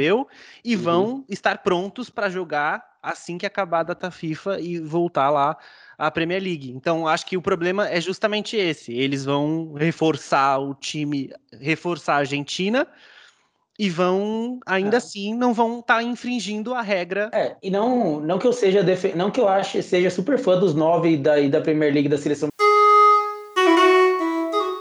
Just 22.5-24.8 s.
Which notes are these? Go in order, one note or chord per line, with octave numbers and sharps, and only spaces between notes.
G#4
F#4
E4
F#4
E4
G#4
F#4